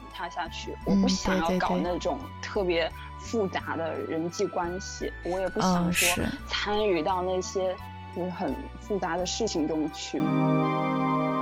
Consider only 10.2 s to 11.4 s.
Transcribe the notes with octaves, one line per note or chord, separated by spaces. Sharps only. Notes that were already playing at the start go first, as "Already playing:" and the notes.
Already playing: D#3 G3 C4 D#4 D6
C6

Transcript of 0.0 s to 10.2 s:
他下去。我不想要搞那种特别复杂的人际关系，我也不想说参与到那些就是很复杂的事情中去。